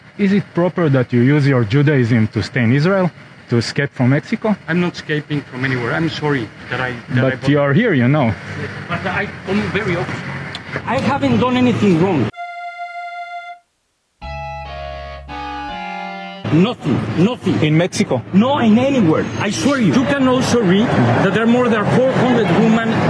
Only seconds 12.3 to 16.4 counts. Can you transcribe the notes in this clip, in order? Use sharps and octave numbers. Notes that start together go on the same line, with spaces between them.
F5
C#2 E5 G#5
C#5 D#5 F5
D3 B3 G#5
F#3 F4 D5 G5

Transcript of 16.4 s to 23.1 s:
Nothing. Nothing. In Mexico? No, in anywhere. I swear you. You can also read that there are more than 400 women